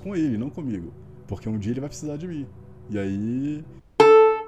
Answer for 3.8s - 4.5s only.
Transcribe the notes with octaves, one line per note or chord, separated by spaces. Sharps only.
A4